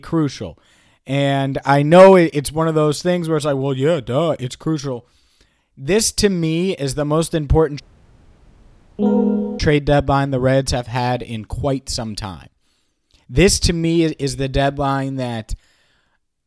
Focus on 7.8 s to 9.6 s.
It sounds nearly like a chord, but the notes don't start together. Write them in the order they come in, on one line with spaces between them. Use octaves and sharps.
G#3 B3 A#4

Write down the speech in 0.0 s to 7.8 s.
crucial. And I know it's one of those things where it's like, well, yeah, duh, it's crucial. This to me is the most important